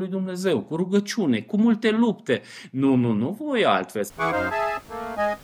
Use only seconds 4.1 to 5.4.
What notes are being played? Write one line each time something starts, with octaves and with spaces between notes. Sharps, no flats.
E3 E4 G#4 F#5 C#6 D6
F#2 D#4 C5 F5
G#4 E5 G#5 A5
A3 A#3
G#3 D#5 G#5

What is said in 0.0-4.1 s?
lui Dumnezeu, cu rugăciune, cu multe lupte. Nu, nu, nu, voi altfel.